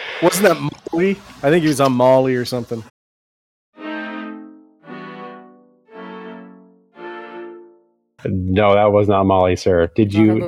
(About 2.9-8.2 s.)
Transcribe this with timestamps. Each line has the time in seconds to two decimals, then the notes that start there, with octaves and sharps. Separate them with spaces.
3.78 A3 C4 D#4
4.84 E3 G3 B3 D4 F#4
5.90 F#3 A#3 C#4 E4 A4
6.96 F3 A#3 D4 F4 A4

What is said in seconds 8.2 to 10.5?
No, that was not Molly, sir. Did you?